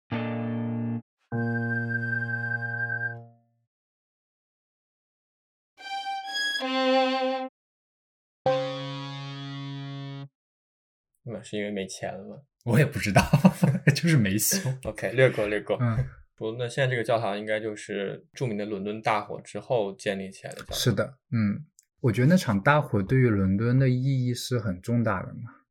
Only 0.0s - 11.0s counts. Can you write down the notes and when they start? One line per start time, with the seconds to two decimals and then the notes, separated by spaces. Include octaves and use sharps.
0.12 A#2 A#3 D4 G4 A4 D#5
1.32 A#2 G6
5.82 G5
6.29 G#6
6.64 C4
8.46 C#3 C5 G5